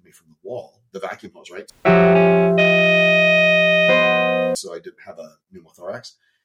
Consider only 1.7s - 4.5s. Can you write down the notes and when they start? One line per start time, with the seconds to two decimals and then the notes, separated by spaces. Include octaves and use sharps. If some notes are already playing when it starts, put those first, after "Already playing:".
1.85 F3 F#3 G4 E5
2.15 C#4
2.58 D#5
3.88 B3 C5 D7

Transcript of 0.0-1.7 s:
me from the wall, the vacuum hose, right?